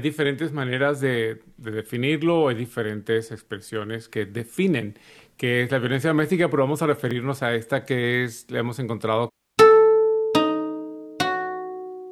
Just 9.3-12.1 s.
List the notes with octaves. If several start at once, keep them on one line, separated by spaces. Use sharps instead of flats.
A4
D#4
F#4